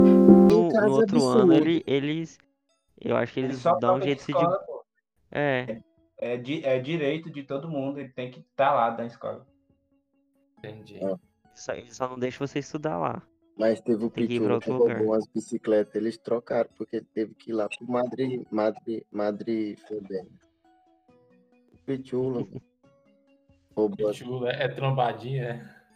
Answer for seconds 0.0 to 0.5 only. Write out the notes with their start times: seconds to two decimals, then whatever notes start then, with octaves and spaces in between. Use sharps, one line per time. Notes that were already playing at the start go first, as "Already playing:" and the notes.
Already playing: G3 C4 F4
0.28 G3 C4 F4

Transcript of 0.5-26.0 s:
no, no outro absurdo. ano ele, eles. Eu acho que ele eles só dão um de jeito de. escola, pô. É, É, di- é direito de todo mundo, ele tem que estar lá na escola. Entendi. É. só, só não deixam você estudar lá. Mas teve o Tem que Pichula roubou umas bicicletas, eles trocaram, porque ele teve que ir lá pro Madre, Madre, Madre Febem. O Pichula, roubou as... Chula, é trombadinha,